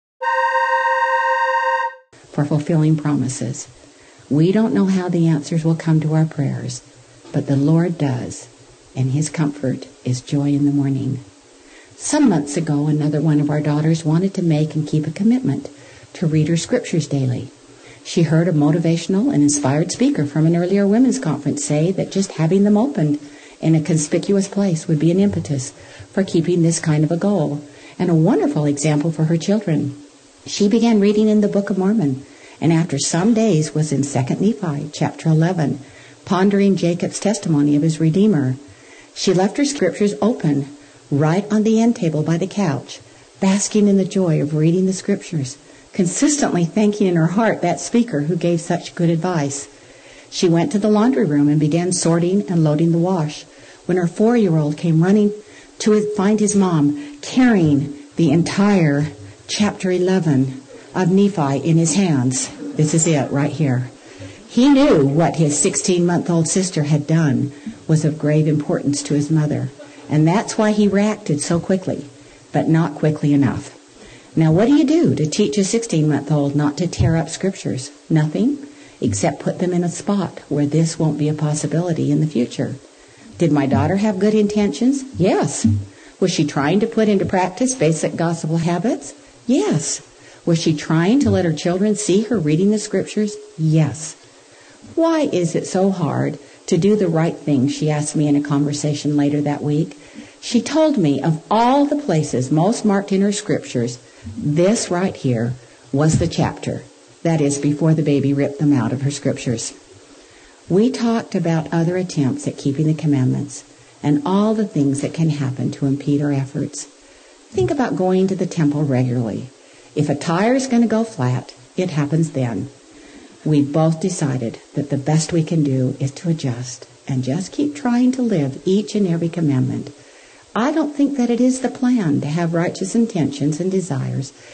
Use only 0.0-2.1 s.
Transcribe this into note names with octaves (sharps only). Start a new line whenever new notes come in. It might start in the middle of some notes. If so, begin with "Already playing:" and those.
C5 A#5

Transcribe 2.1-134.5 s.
for fulfilling promises. We don't know how the answers will come to our prayers, but the Lord does, and his comfort is joy in the morning. Some months ago, another one of our daughters wanted to make and keep a commitment to read her scriptures daily. She heard a motivational and inspired speaker from an earlier women's conference say that just having them opened in a conspicuous place would be an impetus for keeping this kind of a goal and a wonderful example for her children. She began reading in the Book of Mormon and after some days was in 2 Nephi chapter 11, pondering Jacob's testimony of his Redeemer. She left her scriptures open right on the end table by the couch basking in the joy of reading the scriptures, consistently thanking in her heart that speaker who gave such good advice. She went to the laundry room and began sorting and loading the wash when her four-year-old came running to find his mom carrying the entire chapter 11 of Nephi in his hands. This is it right here. He knew what his 16 month old sister had done was of grave importance to his mother, and that's why he reacted so quickly, but not quickly enough. Now, what do you do to teach a 16 month old not to tear up scriptures? Nothing, except put them in a spot where this won't be a possibility in the future. Did my daughter have good intentions? Yes. Was she trying to put into practice basic gospel habits? Yes. Was she trying to let her children see her reading the scriptures? Yes. Why is it so hard to do the right thing? She asked me in a conversation later that week. She told me of all the places most marked in her scriptures, this right here was the chapter. That is, before the baby ripped them out of her scriptures. We talked about other attempts at keeping the commandments and all the things that can happen to impede our efforts. Think about going to the temple regularly. If a tire is going to go flat, it happens then. We both decided that the best we can do is to adjust and just keep trying to live each and every commandment. I don't think that it is the plan to have righteous intentions and desires